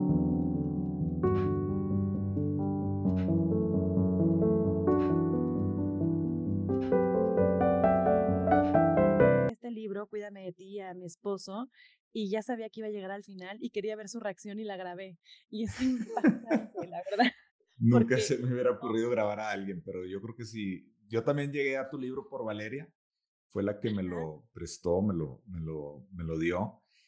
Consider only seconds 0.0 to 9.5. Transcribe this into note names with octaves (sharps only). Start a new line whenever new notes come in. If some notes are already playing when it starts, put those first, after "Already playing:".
Already playing: D3 F#3 C4
E2
C4
D3
F#3
E2
G2 F#4
D3
G3
G2
G2
D3
G3
G2
F#2
E3
A3
F#2
F#2
E3
A3
F#2
D4 F#4
E3
B3
G2
D4
E3
B3
G2
C4 G4
F#3 G4 B4
A3 A4 C5
F#2 B4 D5
C4 D5 F#5
F#3 E5 G5
A3 D5 F#5
F#2
E5
D4 D5 F#5
E3 E5 G5
G3 C5 E5
C3 B4 D5